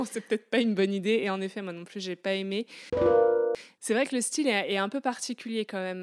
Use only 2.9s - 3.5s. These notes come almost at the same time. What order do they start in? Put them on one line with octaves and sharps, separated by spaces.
B4 D5 F4 A#4